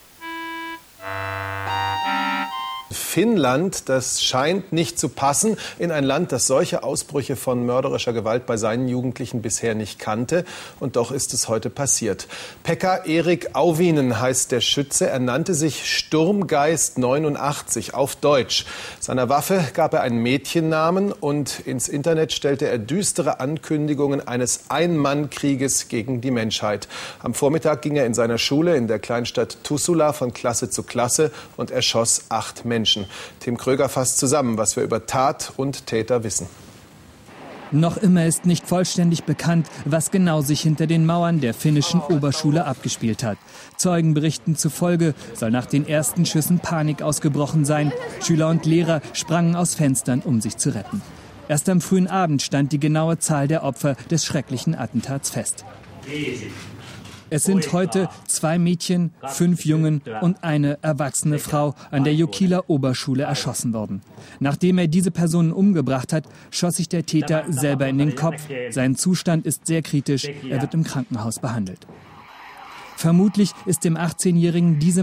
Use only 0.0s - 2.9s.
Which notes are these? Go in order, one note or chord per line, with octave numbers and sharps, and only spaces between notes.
E4
G2 E5
G5 A#5
G3 C4 C#4
C6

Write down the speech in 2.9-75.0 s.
Finnland, das scheint nicht zu passen in ein Land, das solche Ausbrüche von mörderischer Gewalt bei seinen Jugendlichen bisher nicht kannte. Und doch ist es heute passiert. Pekka Erik Auvinen heißt der Schütze. Er nannte sich Sturmgeist 89 auf Deutsch. Seiner Waffe gab er einen Mädchennamen und ins Internet stellte er düstere Ankündigungen eines Ein-Mann-Krieges gegen die Menschheit. Am Vormittag ging er in seiner Schule in der Kleinstadt Tussula Ursula von Klasse zu Klasse und erschoss acht Menschen. Tim Kröger fasst zusammen, was wir über Tat und Täter wissen. Noch immer ist nicht vollständig bekannt, was genau sich hinter den Mauern der finnischen Oberschule abgespielt hat. Zeugenberichten zufolge soll nach den ersten Schüssen Panik ausgebrochen sein. Schüler und Lehrer sprangen aus Fenstern, um sich zu retten. Erst am frühen Abend stand die genaue Zahl der Opfer des schrecklichen Attentats fest. Es sind heute zwei Mädchen, fünf Jungen und eine erwachsene Frau an der Jokila Oberschule erschossen worden. Nachdem er diese Personen umgebracht hat, schoss sich der Täter selber in den Kopf. Sein Zustand ist sehr kritisch. Er wird im Krankenhaus behandelt. Vermutlich ist dem 18-Jährigen diese